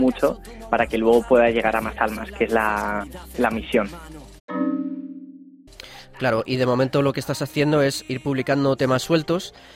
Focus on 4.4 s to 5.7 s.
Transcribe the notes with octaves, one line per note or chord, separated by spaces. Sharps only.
F#3 C4 C#4 D#4 B4 D5